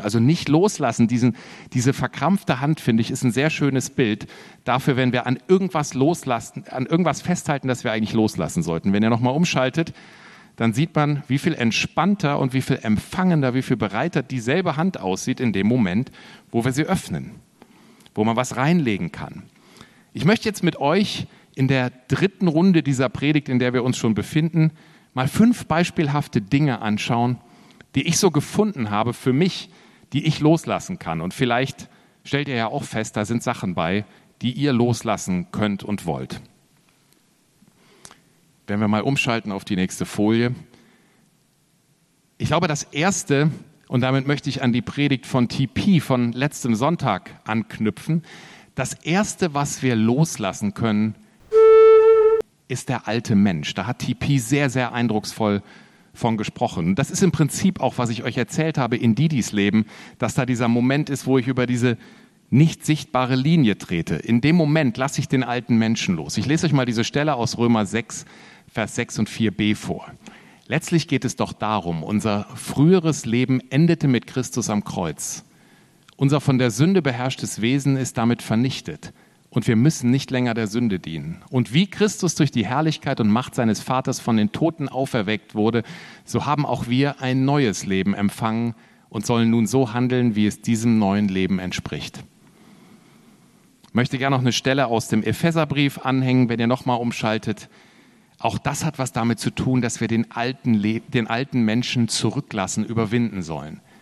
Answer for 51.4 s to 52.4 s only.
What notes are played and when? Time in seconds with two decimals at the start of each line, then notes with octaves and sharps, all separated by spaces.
51.53 A4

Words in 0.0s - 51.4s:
Also nicht loslassen. Diesen, diese verkrampfte Hand, finde ich, ist ein sehr schönes Bild dafür, wenn wir an irgendwas loslassen, an irgendwas festhalten, das wir eigentlich loslassen sollten. Wenn ihr nochmal umschaltet, dann sieht man, wie viel entspannter und wie viel empfangender, wie viel bereiter dieselbe Hand aussieht in dem Moment, wo wir sie öffnen, wo man was reinlegen kann. Ich möchte jetzt mit euch in der dritten Runde dieser Predigt, in der wir uns schon befinden, mal fünf beispielhafte Dinge anschauen, die ich so gefunden habe für mich, die ich loslassen kann. Und vielleicht stellt ihr ja auch fest, da sind Sachen bei, die ihr loslassen könnt und wollt. Wenn wir mal umschalten auf die nächste Folie. Ich glaube, das Erste, und damit möchte ich an die Predigt von TP von letztem Sonntag anknüpfen, das Erste, was wir loslassen können,